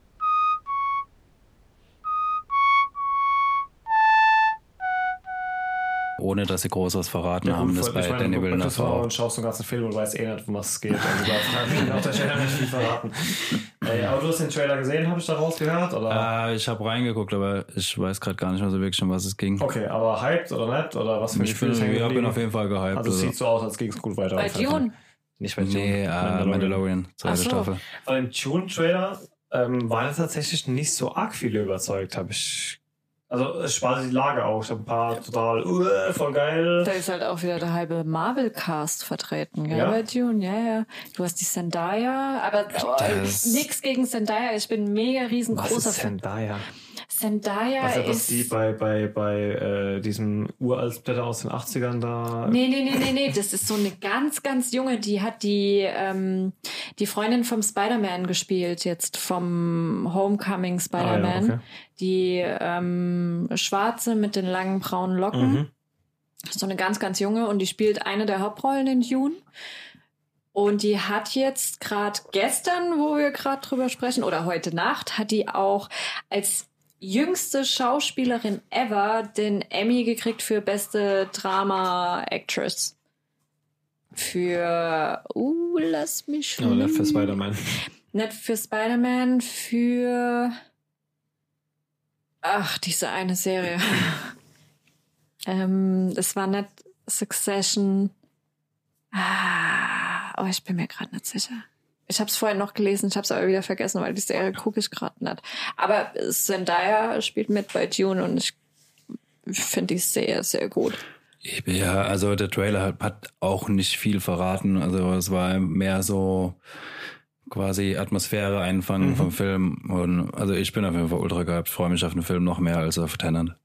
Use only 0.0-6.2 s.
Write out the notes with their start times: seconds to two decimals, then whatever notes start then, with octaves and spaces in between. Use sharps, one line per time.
0.22 D#6
0.68 C#6
2.06 D#6
2.52 C#6
2.97 C#6
3.89 A5
4.81 F#5
5.27 F#5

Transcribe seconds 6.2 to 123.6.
ohne dass sie groß was verraten Ja, haben. Das ich bei meine, Danny bei Villeneuve Christopher auch. Nolan schaust du den ganzen Film und weißt eh nicht, um was es geht. Also da kann auch der Trailer nicht viel verraten. Äh, aber du hast den Trailer gesehen, habe ich daraus gehört? Oder? Äh, ich habe reingeguckt, aber ich weiß gerade gar nicht mehr so wirklich, um was es ging. Okay, aber hyped oder nicht? Oder was für Ich bin, ja, bin auf jeden Fall gehypt. Also es Also, sieht so aus, als ging es gut weiter. Bei. Dune? Nicht bei Dune. nee, äh, Mandalorian, zweite Ach so. Staffel. Von dem Tune-Trailer ähm, war tatsächlich nicht so arg viele überzeugt, habe ich. Also es spart die Lage auch. Ich habe ein paar total uh, voll geil. Da ist halt auch wieder der halbe Marvel-Cast vertreten, gell, Ja. bei Dune, ja, ja. Du hast die Zendaya, aber oh, nix gegen Zendaya, ich bin mega riesengroßer Was ist Fan. Zendaya? Was ist das ist... die bei, bei, bei äh, diesem Uraltblätter aus den 80ern da? Nee, nee, nee, nee, nee, das ist so eine ganz, ganz junge, die hat die, ähm, die Freundin vom Spider-Man gespielt, jetzt vom Homecoming Spider-Man. Ah, ja, okay. Die ähm, schwarze mit den langen braunen Locken. Mhm. So eine ganz, ganz junge und die spielt eine der Hauptrollen in Dune. Und die hat jetzt gerade gestern, wo wir gerade drüber sprechen, oder heute Nacht, hat die auch als jüngste Schauspielerin ever den Emmy gekriegt für beste Drama Actress. Für, uh, lass mich Aber nicht für Spider-Man. Nicht für Spider-Man, für, ach, diese eine Serie. ähm, es war nicht Succession. Ah, oh, ich bin mir gerade nicht sicher. Ich habe es vorhin noch gelesen, ich habe es aber wieder vergessen, weil die Serie gucke ich gerade nicht. Aber Zendaya spielt mit bei Dune und ich finde die sehr, sehr gut. Ja, also der Trailer hat, hat auch nicht viel verraten. Also es war mehr so quasi Atmosphäre einfangen vom Film. Und also ich bin auf jeden Fall ultra gehypt, freue mich auf den Film noch mehr als auf Tenet.